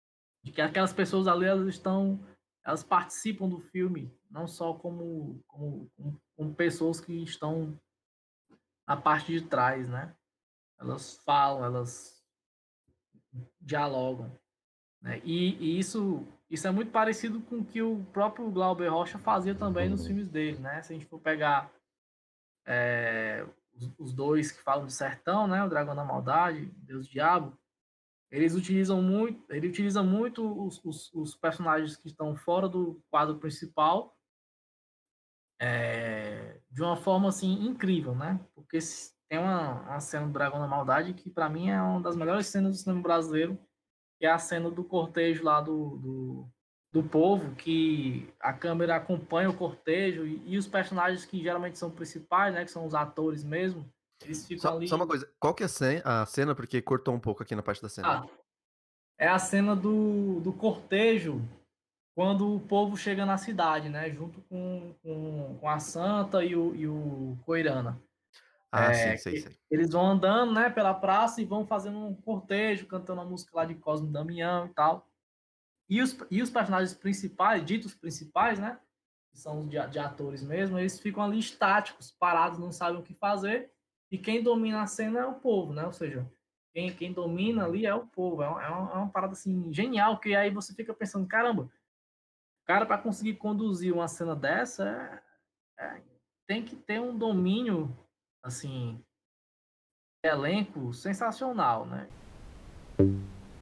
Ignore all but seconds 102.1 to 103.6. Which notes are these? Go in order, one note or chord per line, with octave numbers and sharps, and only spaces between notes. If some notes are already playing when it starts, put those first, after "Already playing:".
G2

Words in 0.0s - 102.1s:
de que aquelas pessoas ali, elas estão, elas participam do filme, não só como, como, como, como pessoas que estão na parte de trás, né? Elas falam, elas dialogam. Né? E, e, isso, isso é muito parecido com o que o próprio Glauber Rocha fazia também nos filmes dele. Né? Se a gente for pegar é, os, os, dois que falam do sertão, né? o Dragão da Maldade, Deus Diabo, eles utilizam muito, ele utiliza muito os, os, os personagens que estão fora do quadro principal é, de uma forma assim incrível, né? Porque tem uma, uma cena do Dragão da Maldade que para mim é uma das melhores cenas do cinema brasileiro, que é a cena do cortejo lá do, do, do povo, que a câmera acompanha o cortejo e, e, os personagens que geralmente são principais, né, que são os atores mesmo, eles ficam só, ali... Só uma coisa, qual que é a cena, porque cortou um pouco aqui na parte da cena. Ah, é a cena do, do cortejo quando o povo chega na cidade, né, junto com, com, com a Santa e o, e o Coirana. Ah, é, sim, sei, sei. Eles vão andando, né, pela praça e vão fazendo um cortejo, cantando a música lá de Cosmo Damião e tal. E os, e os personagens principais, ditos principais, né, que são os de, de atores mesmo, eles ficam ali estáticos, parados, não sabem o que fazer. E quem domina a cena é o povo, né? Ou seja, quem, quem domina ali é o povo. É uma, é uma, é parada assim genial, que aí você fica pensando, caramba, cara, para conseguir conduzir uma cena dessa, é, é, tem que ter um domínio assim, elenco sensacional, né?